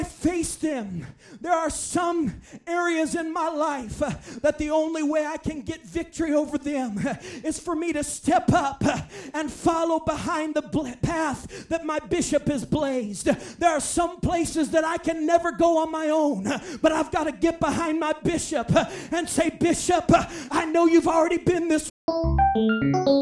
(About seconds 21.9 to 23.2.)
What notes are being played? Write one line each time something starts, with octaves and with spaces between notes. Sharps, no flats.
E4
C#2
G5
A3
F6
C#3
F#4
C#4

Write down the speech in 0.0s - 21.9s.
face them, there are some areas in my life uh, that the only way I can get victory over them uh, is for me to step up uh, and follow behind the path that my bishop has blazed. There are some places that I can never go on my own, uh, but I've got to get behind my bishop uh, and say, Bishop, I know you've already been this